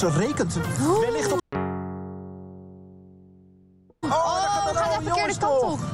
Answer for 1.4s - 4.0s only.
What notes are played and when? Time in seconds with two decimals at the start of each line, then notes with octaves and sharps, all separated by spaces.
1.52 F#2 C#3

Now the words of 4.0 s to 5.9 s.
Oh, oh dat gaat de verkeerde kant op.